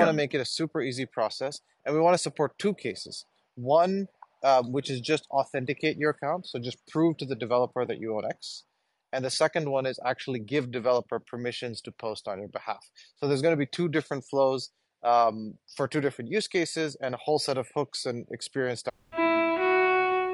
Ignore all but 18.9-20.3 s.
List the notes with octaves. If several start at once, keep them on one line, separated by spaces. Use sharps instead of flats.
E4
F#4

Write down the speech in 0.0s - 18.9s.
want to make it a super easy process. And we want to support two cases. One, um, which is just authenticate your account. So just prove to the developer that you own X. And the second one is actually give developer permissions to post on your behalf. So there's going to be two different flows um, for two different use cases and a whole set of hooks and experience to